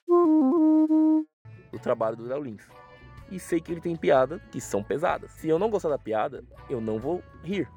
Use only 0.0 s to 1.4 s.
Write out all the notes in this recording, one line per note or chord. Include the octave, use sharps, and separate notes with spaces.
F4
D#4
C4
F4
D#4
D#4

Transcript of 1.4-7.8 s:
do trabalho do Léo Lins. E sei que ele tem piada que são pesadas. Se eu não gostar da piada, eu não vou rir.